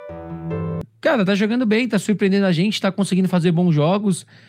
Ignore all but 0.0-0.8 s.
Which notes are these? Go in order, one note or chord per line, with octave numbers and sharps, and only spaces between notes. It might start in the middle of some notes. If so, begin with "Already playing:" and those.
Already playing: B4 D5
E2
E3
G2 A4 C5